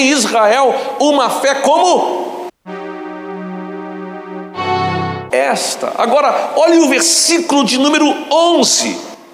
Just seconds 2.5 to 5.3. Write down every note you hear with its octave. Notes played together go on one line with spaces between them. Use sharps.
F#3 D#4 G4
G2 C3 E3 F#4 A4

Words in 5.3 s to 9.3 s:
esta. Agora, olhe o versículo de número 11.